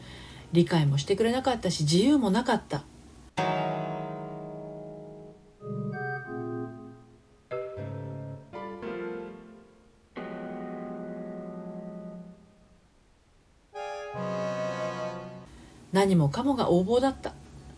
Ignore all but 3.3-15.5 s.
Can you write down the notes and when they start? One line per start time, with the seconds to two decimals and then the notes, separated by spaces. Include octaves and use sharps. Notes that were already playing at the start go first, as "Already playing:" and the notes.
3.37 D#3 E3 F#3 G#3 D#4
5.62 B2 D3 G3 G#3 G#4
5.93 C3 G4 G#4 F#5 G6
6.26 A#2 A3 C4 F4 G#4
7.51 G4 B4 D#5
7.77 G#2 C#3 A3
8.53 G3 F4 A4 D5 B5
8.82 F3 G3 A3 B3 F4 A#4 G#6
10.17 F3 F#3 G#3 B3 G4
13.75 G#4 D5 F5 G5 G#5
14.14 C3 F#3 B3 C#4 C5 D#5
14.66 F3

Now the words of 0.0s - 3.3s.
理解もしてくれなかったし自由もなかった。